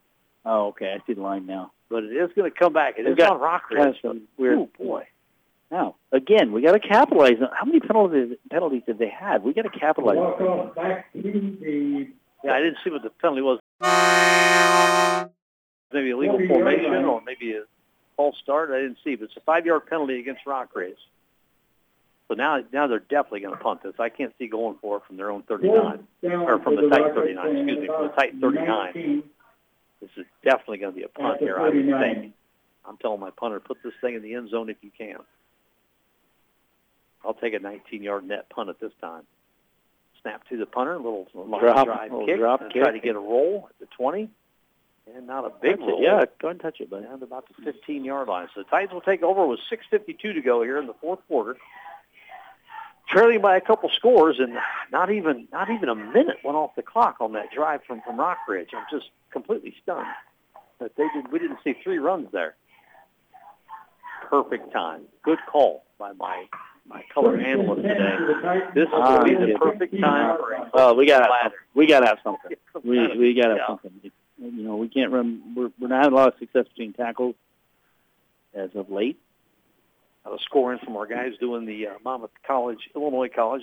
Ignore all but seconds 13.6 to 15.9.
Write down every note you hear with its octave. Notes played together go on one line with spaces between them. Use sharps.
F3 F#4 D#5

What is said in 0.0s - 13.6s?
Oh, okay. I see the line now. But it is going to come back. It They've is got on Rockridge. Kind of some weird. Oh, boy. Now, again, we got to capitalize. on How many penalties penalties have they have? We got to capitalize. on Walk off back to the Yeah, I didn't see what the penalty was.